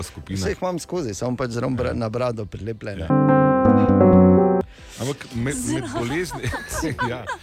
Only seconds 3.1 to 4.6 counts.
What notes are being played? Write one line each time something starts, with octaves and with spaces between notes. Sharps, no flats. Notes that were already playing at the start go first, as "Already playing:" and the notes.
Already playing: D3 G3 C4
C4
G#2 B3
G2
F#3
F#2
G4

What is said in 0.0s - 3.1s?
skupina. Vse jih imam skozi, samo pač zelo ja. na brado prilepljene.